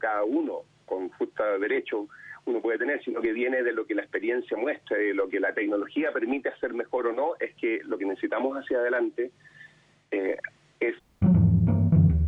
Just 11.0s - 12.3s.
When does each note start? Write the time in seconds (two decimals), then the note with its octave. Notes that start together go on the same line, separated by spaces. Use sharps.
11.22 G2 F3 F#3
11.34 E2 G#2 E3 F3
11.68 G2 E3 A3 A#3
11.92 F#2 D3 E3
12.10 D#2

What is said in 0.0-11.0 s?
cada uno, con justo derecho uno puede tener, sino que viene de lo que la experiencia muestra, de lo que la tecnología permite hacer mejor o no, es que lo que necesitamos hacia adelante es